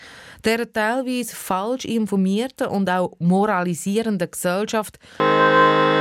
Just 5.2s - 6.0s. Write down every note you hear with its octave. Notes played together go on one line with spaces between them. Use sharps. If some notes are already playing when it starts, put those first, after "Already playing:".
Already playing: D#3 G#3 C4
C5